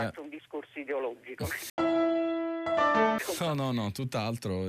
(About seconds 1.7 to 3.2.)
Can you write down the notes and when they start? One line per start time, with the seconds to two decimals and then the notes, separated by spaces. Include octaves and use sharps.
1.78 E4 E5
2.66 E5
2.77 D4 D5
2.94 A3 A4